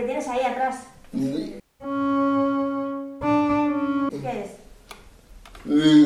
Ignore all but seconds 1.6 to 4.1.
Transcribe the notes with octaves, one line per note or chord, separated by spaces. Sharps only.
C#4
D4
C#4